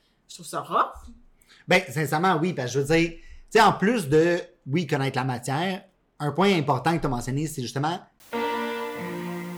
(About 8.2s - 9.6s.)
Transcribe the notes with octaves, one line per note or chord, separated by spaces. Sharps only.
A#3 D4 B5
F3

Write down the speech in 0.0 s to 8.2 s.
je trouve ça rough. Ben, sincèrement, oui, parce que je veux dire, tu sais, en plus de, oui, connaître la matière, un point important que tu as mentionné, c'est justement